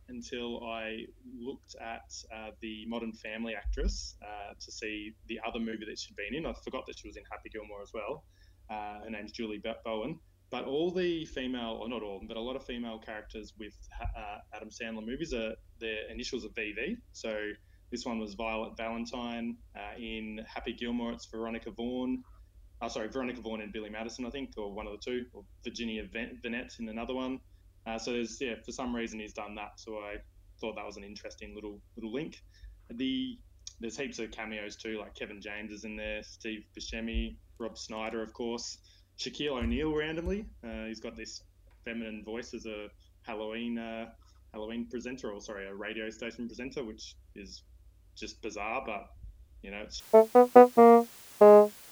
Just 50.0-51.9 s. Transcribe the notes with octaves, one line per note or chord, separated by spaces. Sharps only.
A3
B3
B3
A#3
G#3